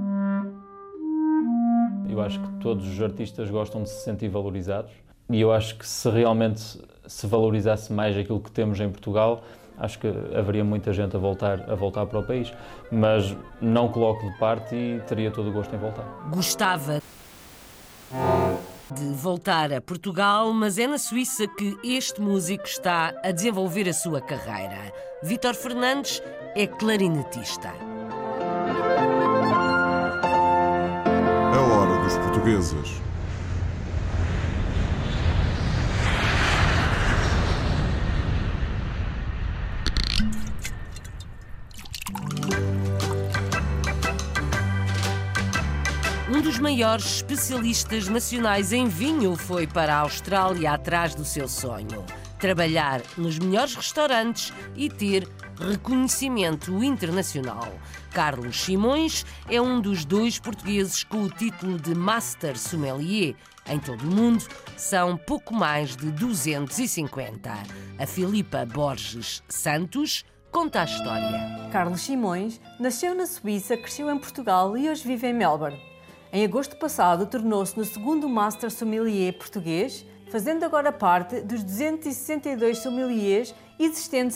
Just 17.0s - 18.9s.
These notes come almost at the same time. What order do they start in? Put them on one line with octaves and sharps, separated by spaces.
C3 F3 F#2